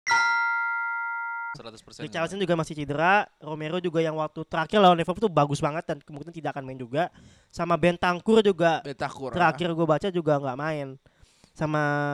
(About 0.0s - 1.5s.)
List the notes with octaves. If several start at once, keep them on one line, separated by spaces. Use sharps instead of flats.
A#5 F6 B6 C7